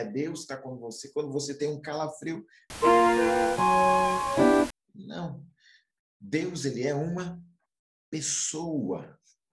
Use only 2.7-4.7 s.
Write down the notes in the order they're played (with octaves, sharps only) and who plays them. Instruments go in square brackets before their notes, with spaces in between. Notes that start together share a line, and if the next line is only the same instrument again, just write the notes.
[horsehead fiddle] A#3 F4 [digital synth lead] A#4 [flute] C6
[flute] B4 [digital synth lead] G5
[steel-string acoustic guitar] F#3 [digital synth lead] C#5 [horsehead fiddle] G#5 [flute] C6
[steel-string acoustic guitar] B3 D4 E4 [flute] G4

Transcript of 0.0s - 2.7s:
É Deus está com você quando você tem um calafrio.